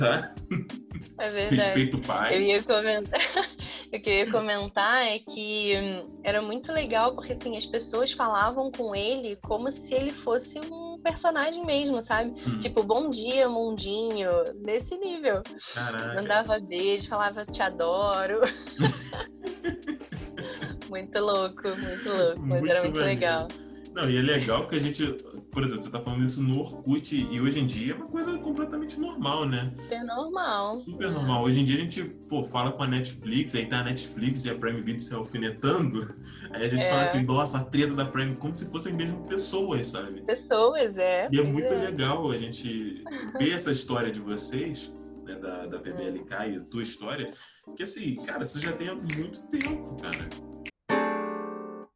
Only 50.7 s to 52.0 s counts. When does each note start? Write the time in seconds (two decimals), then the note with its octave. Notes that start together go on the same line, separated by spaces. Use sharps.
50.89 F#3 A3 C4 D4 G4 G#4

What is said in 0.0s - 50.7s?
Tá? É verdade. Respeito o pai. Eu ia comentar. o que eu ia comentar é que hum, era muito legal, porque assim, as pessoas falavam com ele como se ele fosse um personagem mesmo, sabe? Hum. Tipo, bom dia, mundinho, nesse nível. Caraca. Mandava beijo, falava te adoro. muito louco, muito louco, mas muito era muito maneiro. legal. Não, e é legal que a gente, por exemplo, você tá falando isso no Orkut e hoje em dia é uma coisa completamente normal, né? Super normal. Super normal. Hoje em dia a gente, pô, fala com a Netflix, aí tá a Netflix e a Prime Video se alfinetando, aí a gente é. fala assim, nossa, a treta da Prime, como se fossem mesmo pessoas, sabe? Pessoas, é. E é muito é. legal a gente ver essa história de vocês, né, da, da PBLK e a tua história, que assim, cara, você já tem há muito tempo, cara.